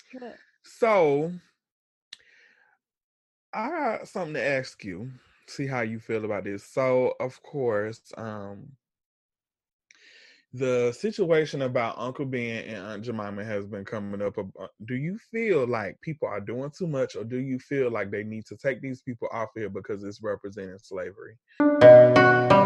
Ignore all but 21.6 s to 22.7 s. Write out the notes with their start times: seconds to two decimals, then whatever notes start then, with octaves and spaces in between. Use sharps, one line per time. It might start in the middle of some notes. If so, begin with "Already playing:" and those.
Already playing: D4
21.81 B2
22.16 F#4
22.50 G3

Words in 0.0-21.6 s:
So I got something to ask you. See how you feel about this. So of course, um, the situation about Uncle Ben and Aunt Jemima has been coming up. Uh, uh, do you feel like people are doing too much, or do you feel like they need to take these people off here because it's representing slavery